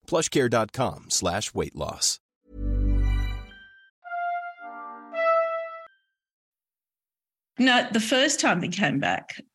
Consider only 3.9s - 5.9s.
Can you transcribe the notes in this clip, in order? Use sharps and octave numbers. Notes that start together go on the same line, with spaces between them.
F5
A#3 D4 G4
E5